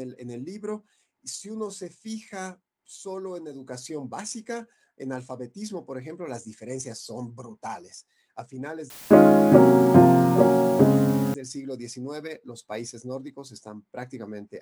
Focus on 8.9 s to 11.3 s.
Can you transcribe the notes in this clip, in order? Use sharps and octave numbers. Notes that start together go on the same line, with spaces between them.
D#3 G#3 C#4 F4
C3 F#3 A#3 C#4
C3 F3 A#3 F4
F#3 A#3 C#4
C#3 G#3 C4